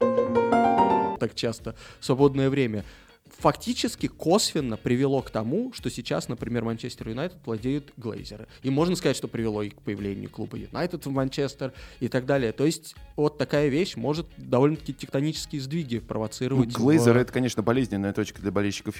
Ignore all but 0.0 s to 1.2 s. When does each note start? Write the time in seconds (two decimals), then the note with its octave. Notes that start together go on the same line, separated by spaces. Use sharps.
0.01 A#2 C5
0.17 C5
0.26 A#2
0.35 A#4
0.51 A#3 F5
0.64 G5
0.77 G3 A#5
0.90 A5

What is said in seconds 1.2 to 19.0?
так часто в свободное время, фактически косвенно привело к тому, что сейчас, например, Манчестер Юнайтед владеют глейзеры. И можно сказать, что привело и к появлению клуба Юнайтед в Манчестер и так далее. То есть вот такая вещь может довольно-таки тектонические сдвиги Ну, провоцировать. в- Глейзер это, конечно, болезненная точка для болельщиков